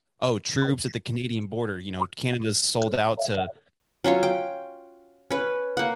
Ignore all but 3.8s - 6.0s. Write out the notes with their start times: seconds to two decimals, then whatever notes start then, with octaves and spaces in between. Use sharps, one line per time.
4.04 F#3 C#4 F4 C#5
4.23 G5
5.31 C#4 B4
5.77 A#3 F#5